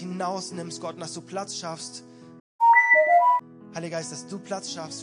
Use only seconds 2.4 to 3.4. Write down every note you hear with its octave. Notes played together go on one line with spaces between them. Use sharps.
A#5
B6
D#5
F5
B5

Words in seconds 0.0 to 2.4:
hinausnimmst, Gott, und dass du Platz schaffst,